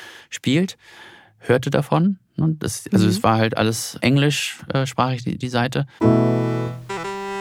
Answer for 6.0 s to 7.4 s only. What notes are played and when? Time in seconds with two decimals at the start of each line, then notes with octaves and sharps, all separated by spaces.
6.01 B2 E3 A3 E4
6.89 G3
6.97 E3
7.04 G3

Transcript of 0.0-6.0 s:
spielt, hörte davon. Das, also mhm. es war halt alles englischsprachig, die, die Seite.